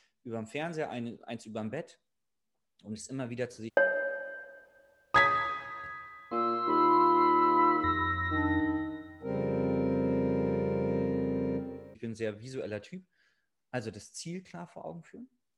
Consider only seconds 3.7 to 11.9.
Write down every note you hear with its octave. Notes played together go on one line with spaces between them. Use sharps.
C#5
D#6 G#6 B6
A#2 F4 C6 E6
D#2 B5
F2 A#6
D#3 D4
F2 C#3 G3 C4 A#4